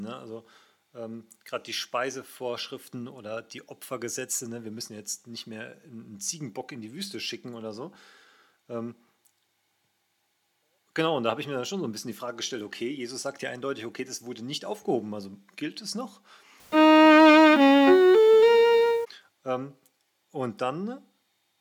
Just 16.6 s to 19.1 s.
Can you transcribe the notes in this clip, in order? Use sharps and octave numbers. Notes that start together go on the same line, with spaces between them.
D#4
C#4
F#4
A4
A#4